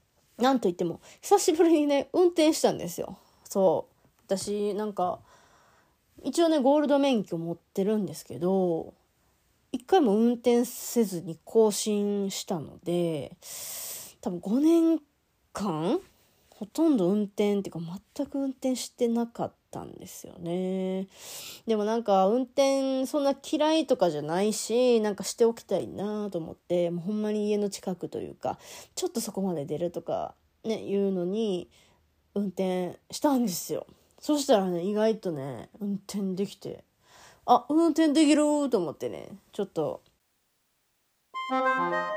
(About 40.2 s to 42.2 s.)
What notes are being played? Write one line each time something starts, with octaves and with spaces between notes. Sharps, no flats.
C6
C4
C5
F3
D#5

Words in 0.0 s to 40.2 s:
なんといっても、久しぶりにね、運転したんですよ。そう。私、なんか、一応ねゴールド免許持ってるんですけど一回も運転せずに更新したので、多分5年 間ほとんど運転っていうか全く運転してなかったんですよね。でもなんか運転そんな嫌いとかじゃないし、なんかしておきたいなと思って、もうほんまに家の近くというか、ちょっとそこまで出るとかね、言うのに運転したんですよ。そしたらね、意外とね、運転できて、あ、運転できると思ってね、ちょっと